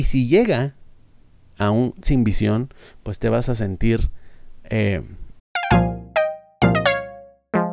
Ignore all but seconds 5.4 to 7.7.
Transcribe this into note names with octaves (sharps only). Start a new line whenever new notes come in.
F5
G5
C2 A#2 F3 F5 G#5
D#5 G5
C2 A#2 F3 F5
D#5
C#5 F5
F3 G#3